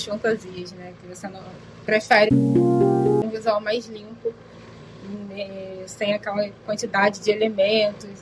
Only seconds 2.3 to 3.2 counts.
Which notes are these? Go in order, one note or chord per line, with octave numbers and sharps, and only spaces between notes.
C3 G3 A#3 C#4
F4
G4
G#4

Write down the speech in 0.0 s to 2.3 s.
fantasias, né? Que você não prefere